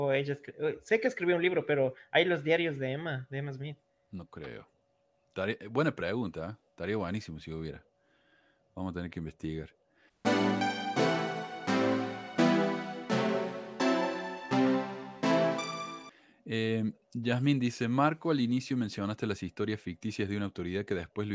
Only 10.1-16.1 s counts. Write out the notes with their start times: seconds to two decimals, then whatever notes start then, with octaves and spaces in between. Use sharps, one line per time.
10.25 A2 G3 B3 D4 F#5
10.61 G5
10.96 C3 E3 A3 F#5
11.67 A2 G3 C4
12.38 E3 G3 B3 E4
13.10 C3 F#3 A3
13.80 F#3 C4 E4 A5
14.51 C3 G3 C4
15.23 C3 E3 A3 E4
15.58 D6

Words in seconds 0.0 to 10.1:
O ella sé que escribió un libro, pero hay los diarios de Emma, de Emma Smith. No creo. Buena pregunta, ¿eh? estaría buenísimo si hubiera. Vamos a tener que investigar.